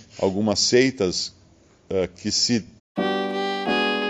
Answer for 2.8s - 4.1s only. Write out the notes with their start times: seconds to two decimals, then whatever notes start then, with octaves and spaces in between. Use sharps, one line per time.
2.97 G3 B3 D4 F#4 G4
3.32 G4
3.67 G#3 B3 D4 F#4 G#4